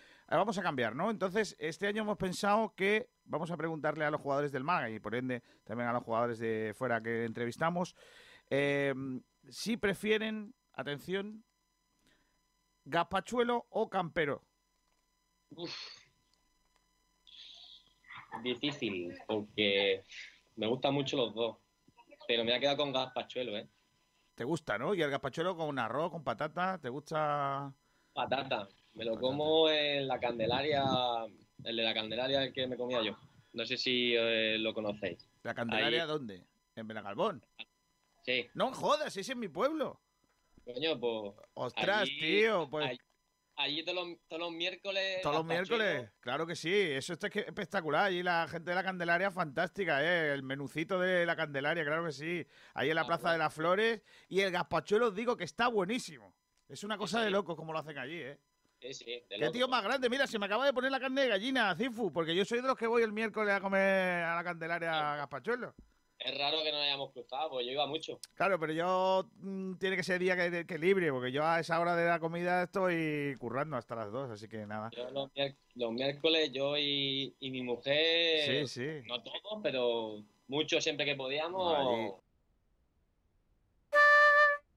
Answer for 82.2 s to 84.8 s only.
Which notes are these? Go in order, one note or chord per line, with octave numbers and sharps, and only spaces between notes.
D5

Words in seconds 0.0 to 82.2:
Vamos a cambiar, ¿no? Entonces, este año hemos pensado que vamos a preguntarle a los jugadores del Málaga y por ende también a los jugadores de fuera que entrevistamos eh, si prefieren, atención, Gaspachuelo o Campero. Uf. Difícil, porque me gustan mucho los dos. Pero me ha quedado con gazpachuelo, ¿eh? ¿Te gusta, no? Y el Gaspachuelo con arroz, con patata, ¿te gusta? Patata. Me lo como en la Candelaria, el de la Candelaria el que me comía yo. No sé si eh, lo conocéis. ¿La Candelaria Ahí- dónde? ¿En Benagalbón? Sí. No jodas, ese es mi pueblo. Coño, pues. Ostras, allí- tío, pues Allí, allí todos, los, todos los miércoles. todos los miércoles. Claro que sí, eso está que- espectacular. Allí la gente de la Candelaria fantástica, ¿eh? El menucito de la Candelaria, claro que sí. Ahí en la Ah, Plaza de las Flores. Y el gazpachuelo os digo que está buenísimo. Es una cosa de locos como lo hacen allí, ¿eh? Sí, sí. de Qué loco. tío más grande. Mira, se me acaba de poner la carne de gallina, Cifu, porque yo soy de los que voy el miércoles a comer a la Candelaria gazpachuelo. Es raro que no nos hayamos cruzado, porque yo iba mucho. Claro, pero yo mm, tiene que ser día que, que libre, porque yo a esa hora de la comida estoy currando hasta las dos, así que nada. Yo los, miércoles, yo y, y mi mujer. Sí, sí. No todos, pero muchos siempre que podíamos.